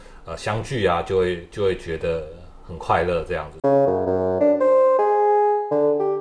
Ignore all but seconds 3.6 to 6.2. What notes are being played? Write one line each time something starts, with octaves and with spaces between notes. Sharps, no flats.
C#3
F#2
F#2
D4
C5
G#4
D3
G4